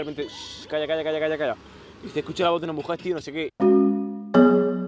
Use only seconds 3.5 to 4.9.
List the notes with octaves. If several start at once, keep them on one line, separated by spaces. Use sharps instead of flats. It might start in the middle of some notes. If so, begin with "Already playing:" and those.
G#3 C#4 F#4
F#3 B3 G#4 C#5